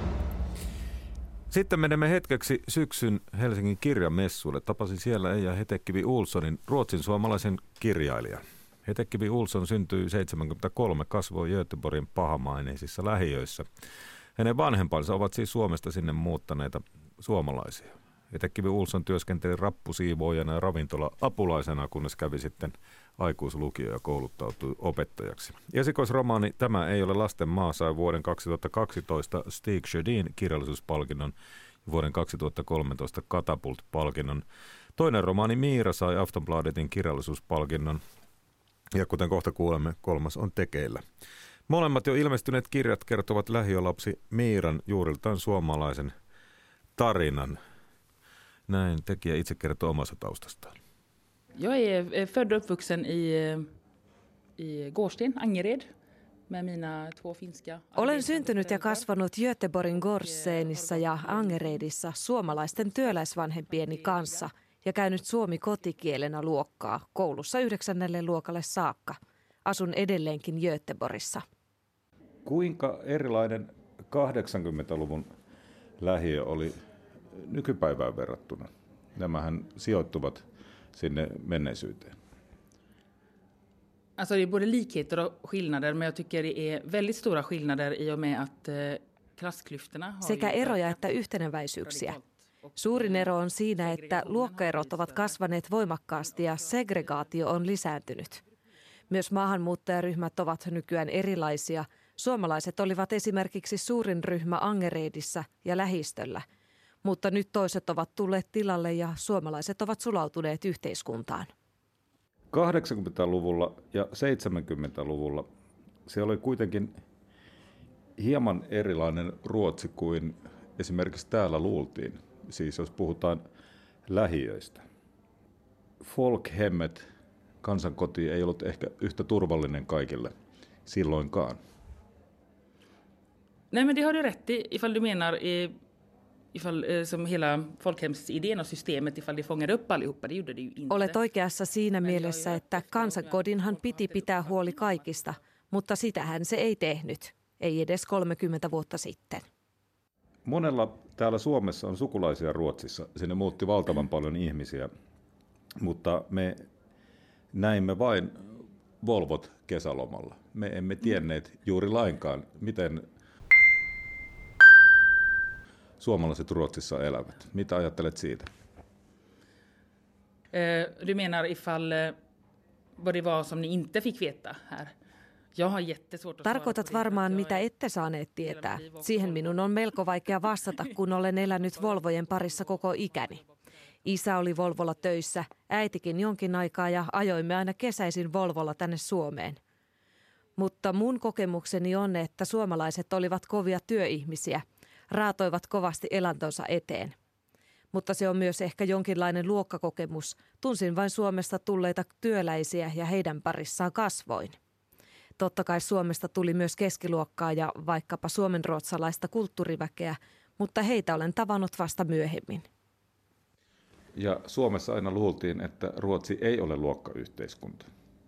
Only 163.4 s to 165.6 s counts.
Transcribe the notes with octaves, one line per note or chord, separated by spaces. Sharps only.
C7
G6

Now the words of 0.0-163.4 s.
Sitten menemme hetkeksi syksyn Helsingin kirjamessuille. Tapasin siellä Eija Hetekivi Ulssonin, ruotsin suomalaisen kirjailijan. Hetekivi Ulsson syntyi 73, kasvoi Göteborgin pahamaineisissa lähiöissä. Hänen vanhempansa ovat siis Suomesta sinne muuttaneita suomalaisia. Hetekivi Ulsson työskenteli rappusiivoojana ja ravintola-apulaisena, kunnes kävi sitten aikuislukio ja kouluttautui opettajaksi. Esikoisromaani Tämä ei ole lasten maa sai vuoden 2012 Stig Sjödin kirjallisuuspalkinnon ja vuoden 2013 Katapult-palkinnon. Toinen romaani Miira sai Aftonbladetin kirjallisuuspalkinnon ja kuten kohta kuulemme, kolmas on tekeillä. Molemmat jo ilmestyneet kirjat kertovat lähiölapsi Miiran juuriltaan suomalaisen tarinan. Näin tekijä itse kertoo omasta taustastaan. Jag är född och uppvuxen i, i Gårdsten, Angered. Olen syntynyt ja kasvanut Göteborgin Gorsseenissa ja Angeredissa suomalaisten työläisvanhempieni kanssa– ja käynyt suomi kotikielenä luokkaa koulussa yhdeksännelle luokalle saakka. Asun edelleenkin Göteborissa. Kuinka erilainen 80-luvun lähiö oli nykypäivään verrattuna? Nämähän sijoittuvat sinne menneisyyteen. Alltså det är både likheter och skillnader, men jag tycker det är väldigt stora skillnader i och med att eh, klassklyftorna Sekä eroja että yhteneväisyyksiä. Suurin ero on siinä, että luokkaerot ovat kasvaneet voimakkaasti ja segregaatio on lisääntynyt. Myös maahanmuuttajaryhmät ovat nykyään erilaisia. Suomalaiset olivat esimerkiksi suurin ryhmä Angereedissä ja lähistöllä, mutta nyt toiset ovat tulleet tilalle ja suomalaiset ovat sulautuneet yhteiskuntaan. 80-luvulla ja 70-luvulla se oli kuitenkin hieman erilainen Ruotsi kuin esimerkiksi täällä luultiin. Siis jos puhutaan lähiöistä. Folkhemmet, kansankoti, ei ollut ehkä yhtä turvallinen kaikille silloinkaan. Nej men det har du rätt i ifall du menar eh, ifall, eh, som hela folkhemsidén och systemet ifall det fångade upp allihopa. Det gjorde det ju inte. Olet oikeassa siinä mielessä, että kansankodinhan piti pitää huoli kaikista, mutta sitähän se ei tehnyt, ei edes 30 vuotta sitten. Monella täällä Suomessa on sukulaisia Ruotsissa. Sinne muutti valtavan paljon ihmisiä, mutta me näimme vain Volvot kesälomalla. Me emme tienneet juuri lainkaan, miten